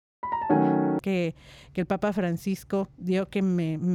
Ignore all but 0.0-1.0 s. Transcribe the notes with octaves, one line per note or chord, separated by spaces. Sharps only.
B5
A#5
A5
D#3 F#3 A3 C#4 F#5 G#5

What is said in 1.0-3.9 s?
que, el Papa Francisco dio que me,